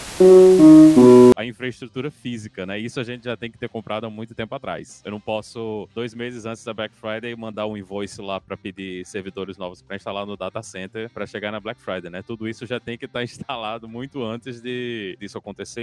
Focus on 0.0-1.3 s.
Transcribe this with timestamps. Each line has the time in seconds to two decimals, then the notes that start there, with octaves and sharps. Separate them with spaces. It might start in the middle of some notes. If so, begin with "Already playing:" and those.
0.20 F#3
0.59 D#3
0.97 B2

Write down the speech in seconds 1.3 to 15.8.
A infraestrutura física, né? Isso a gente já tem que ter comprado há muito tempo atrás. Eu não posso, dois meses antes da Black Friday, mandar um invoice lá para pedir servidores novos para instalar no data center para chegar na Black Friday, né? Tudo isso já tem que estar tá instalado muito antes de disso acontecer.